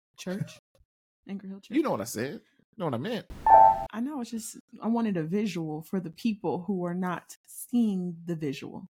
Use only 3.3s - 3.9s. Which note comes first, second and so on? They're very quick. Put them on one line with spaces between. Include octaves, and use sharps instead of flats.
A5 G5 E5